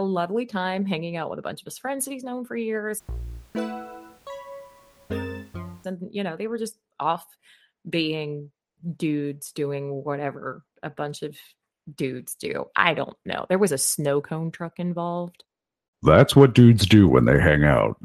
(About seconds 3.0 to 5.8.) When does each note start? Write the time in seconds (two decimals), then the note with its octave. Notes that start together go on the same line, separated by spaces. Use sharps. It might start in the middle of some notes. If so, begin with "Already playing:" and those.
3.09 A#1
3.55 A3 E4 B4 F#5 E6
4.27 C#5 B5
5.10 F#2 G#3 C4 A#4 A6 E7
5.54 F#2 F3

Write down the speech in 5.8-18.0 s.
And, you know, they were just off being dudes doing whatever a bunch of dudes do. I don't know. There was a snow cone truck involved. That's what dudes do when they hang out.